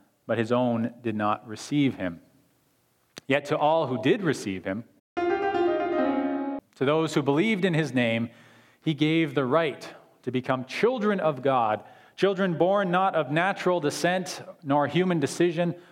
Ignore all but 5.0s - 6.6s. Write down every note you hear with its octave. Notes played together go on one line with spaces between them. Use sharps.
F4
G4
G4
F4
D#4
F4
D#4
C4
C#4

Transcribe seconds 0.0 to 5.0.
but his own did not receive him. Yet to all who did receive him,